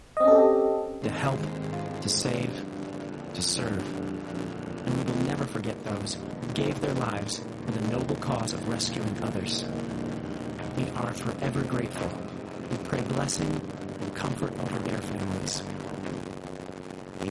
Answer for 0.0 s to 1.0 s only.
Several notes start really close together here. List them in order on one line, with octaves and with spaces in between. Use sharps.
D#5 C4 C#4 A4 G4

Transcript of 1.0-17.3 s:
to help, to save, to serve. And we will never forget those who gave their lives for the noble cause of rescuing others. We are forever grateful. We pray blessing and comfort over their families. We